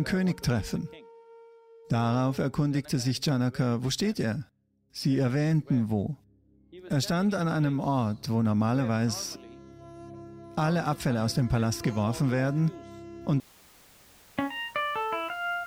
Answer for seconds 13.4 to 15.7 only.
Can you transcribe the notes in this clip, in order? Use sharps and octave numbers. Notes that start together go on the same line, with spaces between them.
C#4
A#5
D5
A4
E4
F5